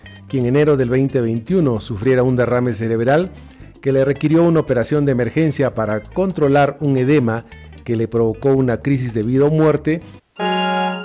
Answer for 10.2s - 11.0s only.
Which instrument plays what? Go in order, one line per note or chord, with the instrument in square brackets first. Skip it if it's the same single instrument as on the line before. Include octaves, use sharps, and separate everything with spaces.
[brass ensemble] F#3 [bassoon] G#3 [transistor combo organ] G#5 [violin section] F6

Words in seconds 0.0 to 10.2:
quien en enero del 2021 sufriera un derrame cerebral que le requirió una operación de emergencia para controlar un edema que le provocó una crisis de vida o muerte,